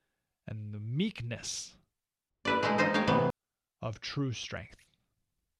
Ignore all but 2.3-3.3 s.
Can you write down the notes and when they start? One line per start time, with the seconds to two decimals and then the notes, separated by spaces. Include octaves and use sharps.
2.45 E4 B4 D5
2.63 G#3 A3 D#4 E4 G#4
2.78 D#4 F4 C5 D#5
2.94 D#4 C#5 F5 G5
3.07 C3 E3 F#3 B3